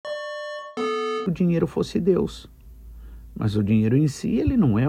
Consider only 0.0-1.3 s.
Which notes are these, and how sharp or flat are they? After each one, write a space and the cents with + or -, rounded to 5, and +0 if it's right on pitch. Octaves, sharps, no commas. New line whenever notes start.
D5 +25 C#6 +0
B3 +0 A4 -15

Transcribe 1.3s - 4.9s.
o dinheiro fosse Deus. Mas o dinheiro em si, ele não é